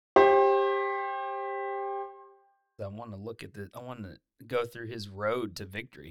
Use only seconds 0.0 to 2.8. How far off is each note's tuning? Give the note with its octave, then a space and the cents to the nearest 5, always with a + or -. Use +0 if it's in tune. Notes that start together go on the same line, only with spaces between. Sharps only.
G4 +15 C5 +35